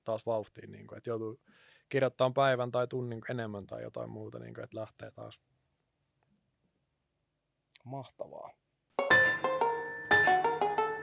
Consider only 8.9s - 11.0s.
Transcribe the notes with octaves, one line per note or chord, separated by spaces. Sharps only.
C#5
C5 A6
C5
A#4
G#4 A6
F#4
A#4
G#4
A4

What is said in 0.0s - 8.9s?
taas vauhtiin, niin että joutuu kirjoittamaan päivän tai tunnin enemmän tai jotain muuta, niin kuin, että lähtee taas. Mahtavaa.